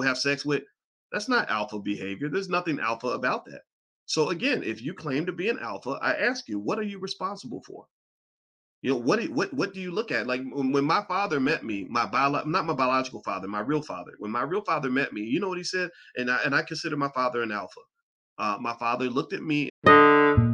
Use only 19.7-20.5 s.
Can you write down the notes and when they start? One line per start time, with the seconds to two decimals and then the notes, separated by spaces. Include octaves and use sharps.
19.86 D3 D#5
20.37 A#2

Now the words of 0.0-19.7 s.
have sex with, that's not alpha behavior. There's nothing alpha about that. So again, if you claim to be an alpha, I ask you, what are you responsible for? You know what? What what do you look at? Like when my father met me, my bio, not my biological father, my real father. When my real father met me, you know what he said, and I and I consider my father an alpha. Uh, my father looked at me